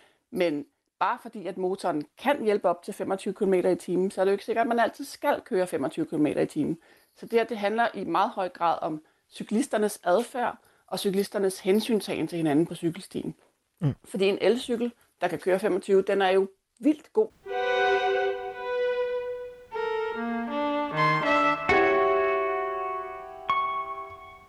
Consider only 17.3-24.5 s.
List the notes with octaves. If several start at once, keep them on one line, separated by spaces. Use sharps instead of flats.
G4 B4 C5 F#5
B4
A4 A#4
A#3
D4
D#3 C6
D4 E5
E4 F#4 G4 C#5 F#5
C#6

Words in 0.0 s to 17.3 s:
Men bare fordi, at motoren kan hjælpe op til 25 km i timen, så er det jo ikke sikkert, at man altid skal køre 25 km i timen. Så det her, det handler i meget høj grad om cyklisternes adfærd og cyklisternes hensyntagen til hinanden på cykelstien. Mm. Fordi en elcykel, der kan køre 25, den er jo vildt god.